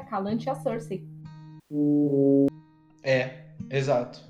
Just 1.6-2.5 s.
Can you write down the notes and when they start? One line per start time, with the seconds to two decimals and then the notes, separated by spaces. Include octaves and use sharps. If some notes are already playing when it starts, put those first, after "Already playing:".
1.71 D3
2.06 C#3